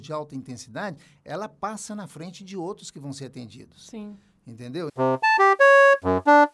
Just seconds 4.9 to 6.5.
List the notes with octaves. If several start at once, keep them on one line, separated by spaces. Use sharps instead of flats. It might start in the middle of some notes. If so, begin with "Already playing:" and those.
C3
A5
G4
C#5
F#2
D4